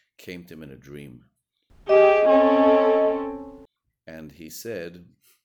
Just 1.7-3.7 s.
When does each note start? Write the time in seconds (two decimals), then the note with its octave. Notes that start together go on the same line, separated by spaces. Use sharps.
1.89 G4 G#4 D#5
2.29 C4 C#4 A4